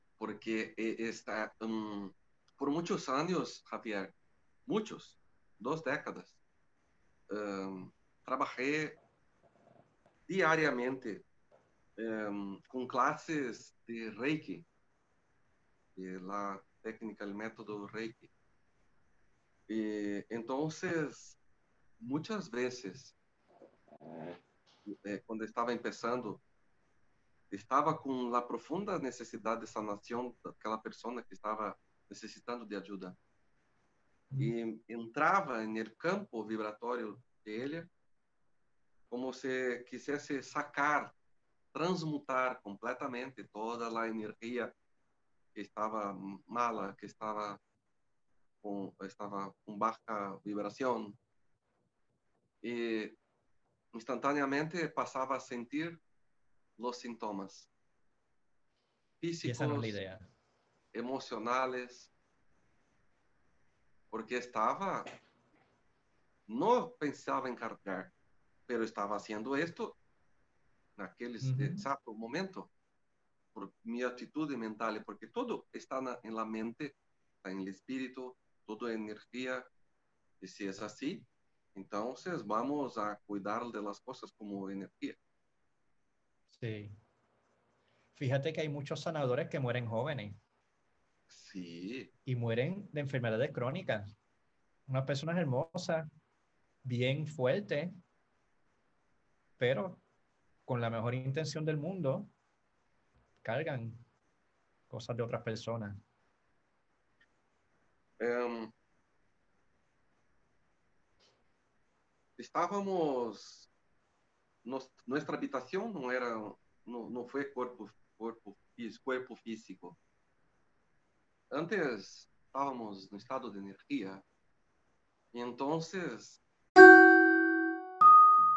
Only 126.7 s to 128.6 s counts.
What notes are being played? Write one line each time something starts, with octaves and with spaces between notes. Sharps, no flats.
E4 F#4 G6
D#6